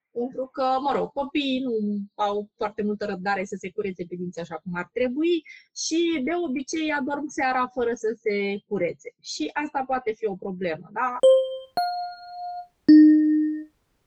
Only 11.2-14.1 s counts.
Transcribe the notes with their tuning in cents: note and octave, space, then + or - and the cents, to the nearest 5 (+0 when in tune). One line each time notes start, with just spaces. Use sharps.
C5 +5
F5 +30
D#4 -30